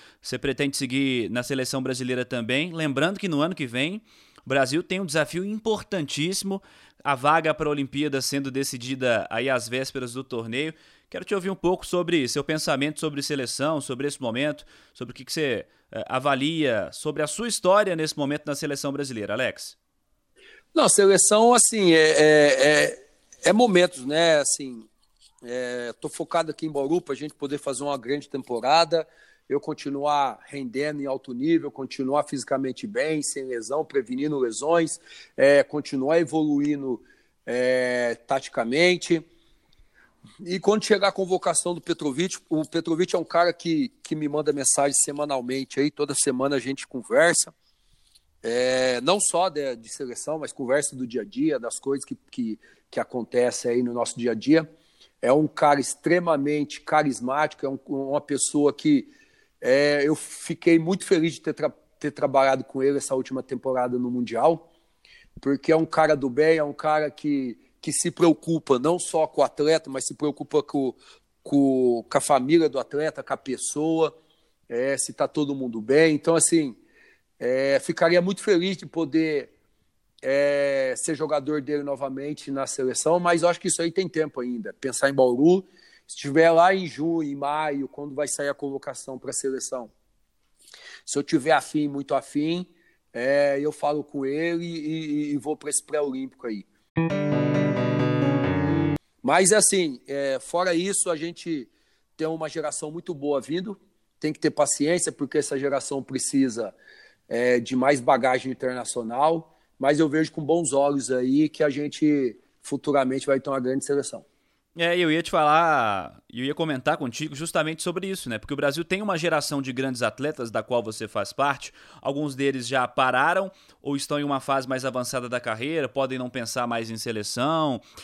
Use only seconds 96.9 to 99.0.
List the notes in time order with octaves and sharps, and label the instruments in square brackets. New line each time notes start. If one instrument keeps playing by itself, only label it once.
[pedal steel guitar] E3
[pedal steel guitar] D3 [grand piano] G3
[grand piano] B2
G3
[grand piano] B2 [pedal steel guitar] D3
[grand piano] B2
C#4
[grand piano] F#2 [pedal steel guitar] D3
[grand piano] E3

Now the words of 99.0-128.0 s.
Mas assim, é, fora isso, a gente tem uma geração muito boa vindo, tem que ter paciência, porque essa geração precisa é, de mais bagagem internacional, mas eu vejo com bons olhos aí que a gente futuramente vai ter uma grande seleção. É, eu ia te falar, eu ia comentar contigo justamente sobre isso, né? Porque o Brasil tem uma geração de grandes atletas da qual você faz parte. Alguns deles já pararam ou estão em uma fase mais avançada da carreira, podem não pensar mais em seleção.